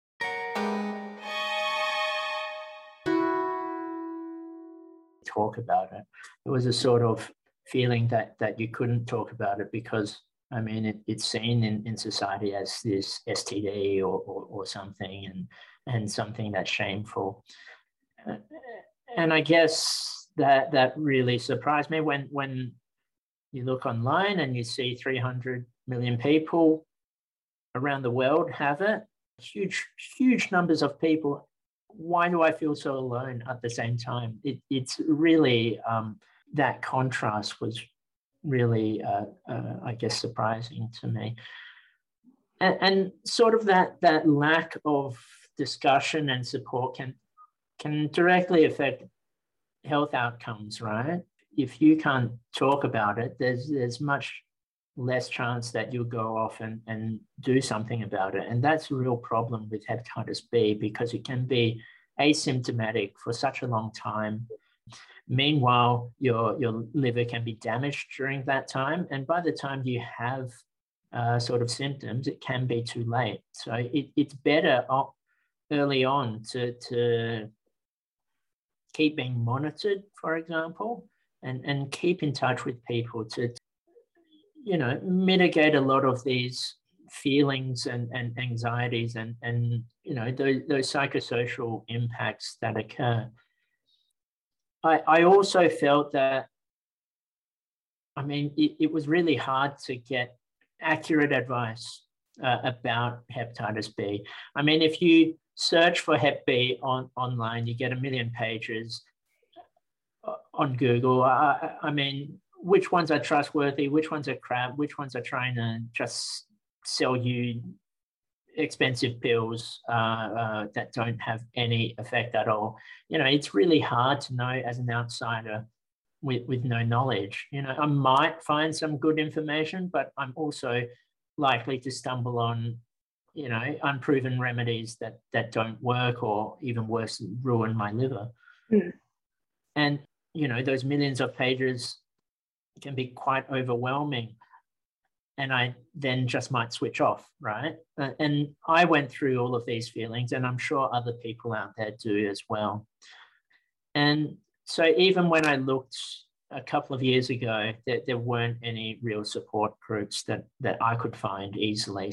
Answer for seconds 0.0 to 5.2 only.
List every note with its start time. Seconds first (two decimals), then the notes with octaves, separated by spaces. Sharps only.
0.21 A#4 C#5 F#5
0.55 C3 G#3 D4 G4 B4
1.24 D#5 G#5 A5 C#6
3.06 E4 F#4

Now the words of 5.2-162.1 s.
talk about it. It was a sort of feeling that that you couldn't talk about it because I mean, it, it's seen in, in society as this STD or, or, or something and, and something that's shameful. Uh, and I guess that that really surprised me when, when you look online and you see 300 million people around the world have it, huge, huge numbers of people. Why do I feel so alone at the same time? It, it's really um, that contrast was really, uh, uh, I guess, surprising to me. And, and, sort of that that lack of discussion and support can can directly affect health outcomes, right? If you can't talk about it, there's there's much less chance that you'll go off and, and do something about it. And that's a real problem with hepatitis B because it can be asymptomatic for such a long time Meanwhile, your, your liver can be damaged during that time. And by the time you have uh, sort of symptoms, it can be too late. So it, it's better early on to, to keep being monitored, for example, and, and keep in touch with people to, you know, mitigate a lot of these feelings and, and anxieties and, and you know, those, those psychosocial impacts that occur. I, I also felt that, I mean, it, it was really hard to get accurate advice uh, about hepatitis B. I mean, if you search for Hep B on online, you get a million pages on Google. I, I mean, which ones are trustworthy? Which ones are crap? Which ones are trying to just sell you expensive pills uh, uh, that don't have any effect at all. You know, it's really hard to know as an outsider with, with no knowledge. You know, I might find some good information, but I'm also likely to stumble on, you know, unproven remedies that that don't work or even worse, ruin my liver. Mm. And you know, those millions of pages can be quite overwhelming and I then just might switch off, right? Uh, and I went through all of these feelings, and I'm sure other people out there do as well. And so, even when I looked a couple of years ago, there, there weren't any real support groups that that I could find easily.